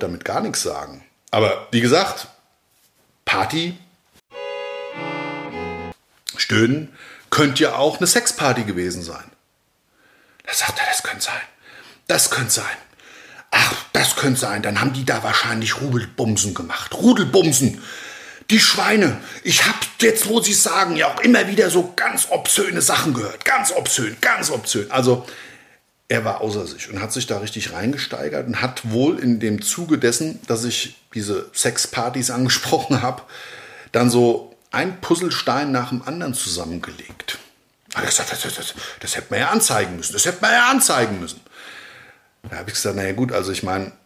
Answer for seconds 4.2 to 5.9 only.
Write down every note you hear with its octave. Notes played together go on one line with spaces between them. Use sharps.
G#4 B4 C#5
C#3 E3 D4
F2 B3 G#4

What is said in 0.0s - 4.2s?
damit gar nichts sagen. Aber wie gesagt, Party